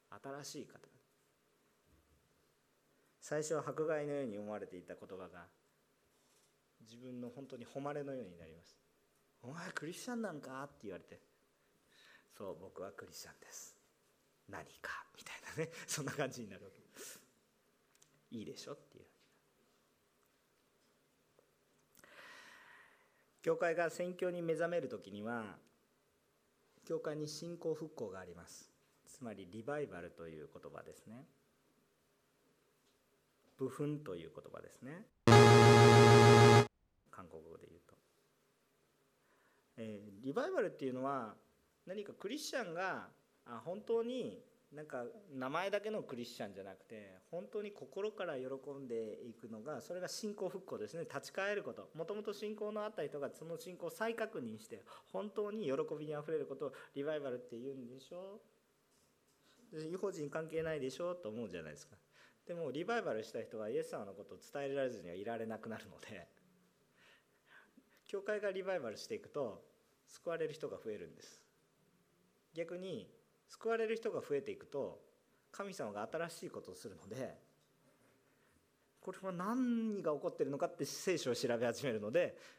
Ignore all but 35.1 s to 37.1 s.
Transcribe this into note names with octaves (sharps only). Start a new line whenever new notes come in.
A#2 G#4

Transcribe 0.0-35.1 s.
新しい方。最初は迫害のように思われていた言葉が自分の本当に誉れのようになります。お前クリスチャンなんか？って言われて。そう僕はクリスチャンです。何か？みたいなね。そんな感じになるわけ。いいでしょ？っていう。教会が宣教に目覚める時には教会に信仰復興があります。つまりリバイバルという言葉ですね。部分という言葉ですね。